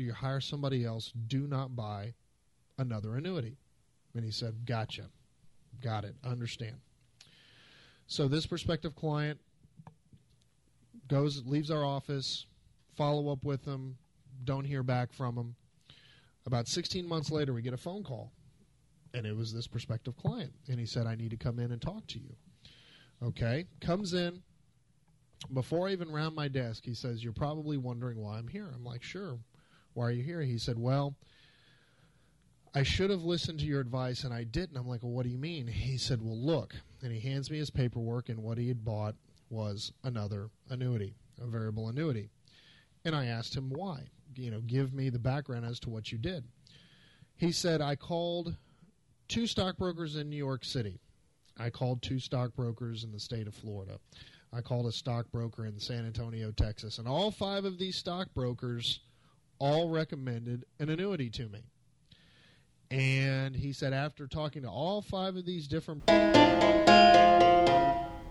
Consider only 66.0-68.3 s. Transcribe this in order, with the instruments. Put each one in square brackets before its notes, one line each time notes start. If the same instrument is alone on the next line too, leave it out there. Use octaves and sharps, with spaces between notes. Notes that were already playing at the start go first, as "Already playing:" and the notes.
[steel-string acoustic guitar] G#3 E4
F3 D4
G#3 E4
G#3 F4
F3
F3
C#3